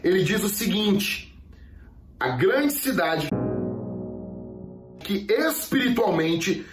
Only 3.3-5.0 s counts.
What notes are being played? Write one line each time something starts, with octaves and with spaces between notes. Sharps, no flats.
B1 G#2 B2 G#3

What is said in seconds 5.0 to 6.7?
que espiritualmente